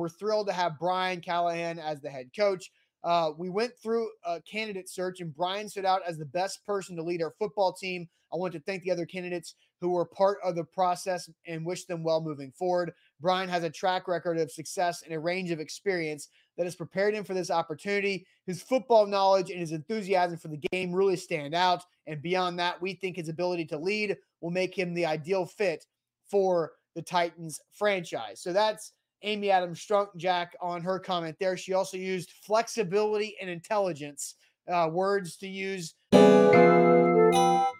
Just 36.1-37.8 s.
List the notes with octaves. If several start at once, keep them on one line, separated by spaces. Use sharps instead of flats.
C#3 E3 G3 B3 C4 G#4 B4 D5
F3 B3 E6 C7
A4
B4 G5 D#6